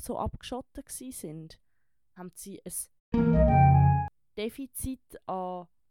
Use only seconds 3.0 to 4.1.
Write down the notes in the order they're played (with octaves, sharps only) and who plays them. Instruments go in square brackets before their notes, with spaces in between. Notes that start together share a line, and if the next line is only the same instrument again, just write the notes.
[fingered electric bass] E3 A#3 [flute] A#4
[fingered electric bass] B1 G3 A#3 [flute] D#5
[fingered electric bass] F2 C#3 [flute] G5
[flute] G#5